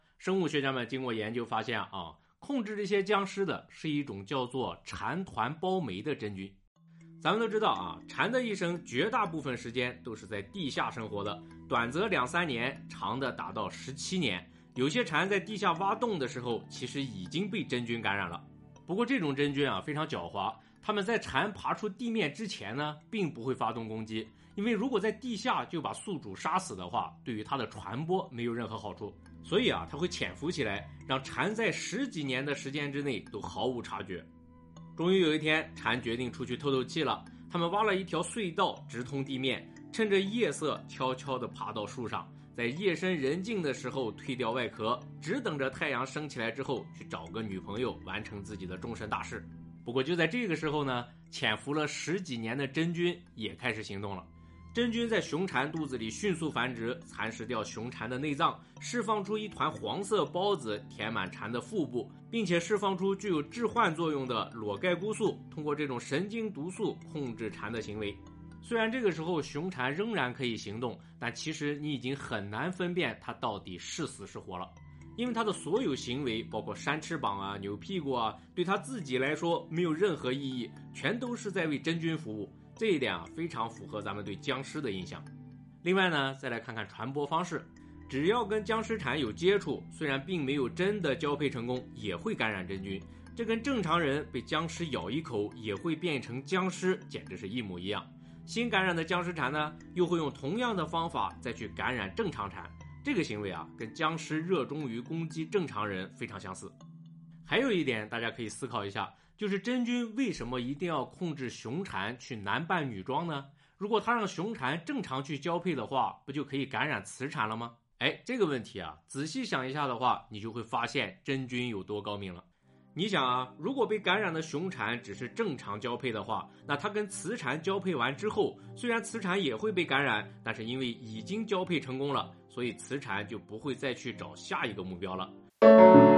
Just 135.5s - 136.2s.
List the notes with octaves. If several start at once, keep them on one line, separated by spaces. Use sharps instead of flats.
A3 C#5
F#3
D3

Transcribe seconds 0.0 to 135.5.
生物学家们经过研究发现啊，控制这些僵尸的是一种叫做蝉团孢酶的真菌。咱们都知道啊，蝉的一生绝大部分时间都是在地下生活的，短则两三年，长的达到十七年。有些蝉在地下挖洞的时候，其实已经被真菌感染了。不过这种真菌啊非常狡猾，它们在蝉爬出地面之前呢，并不会发动攻击。因为如果在地下就把宿主杀死的话，对于它的传播没有任何好处，所以啊，它会潜伏起来，让蝉在十几年的时间之内都毫无察觉。终于有一天，蝉决定出去透透气了。他们挖了一条隧道直通地面，趁着夜色悄悄地爬到树上，在夜深人静的时候蜕掉外壳，只等着太阳升起来之后去找个女朋友，完成自己的终身大事。不过就在这个时候呢，潜伏了十几年的真菌也开始行动了。真菌在雄蝉肚子里迅速繁殖，蚕食掉雄蝉的内脏，释放出一团黄色孢子，填满蝉的腹部，并且释放出具有致幻作用的裸盖菇素，通过这种神经毒素控制蝉的行为。虽然这个时候雄蝉仍然可以行动，但其实你已经很难分辨它到底是死是活了，因为它的所有行为，包括扇翅膀啊、扭屁股啊，对它自己来说没有任何意义，全都是在为真菌服务。这一点啊，非常符合咱们对僵尸的印象。另外呢，再来看看传播方式，只要跟僵尸蝉有接触，虽然并没有真的交配成功，也会感染真菌。这跟正常人被僵尸咬一口也会变成僵尸，简直是一模一样。新感染的僵尸蝉呢，又会用同样的方法再去感染正常蝉。这个行为啊，跟僵尸热衷于攻击正常人非常相似。还有一点，大家可以思考一下。就是真菌为什么一定要控制雄蝉去男扮女装呢？如果它让雄蝉正常去交配的话，不就可以感染雌蝉了吗？哎，这个问题啊，仔细想一下的话，你就会发现真菌有多高明了。你想啊，如果被感染的雄蝉只是正常交配的话，那它跟雌蝉交配完之后，虽然雌蝉也会被感染，但是因为已经交配成功了，所以雌蝉就不会再去找下一个目标了。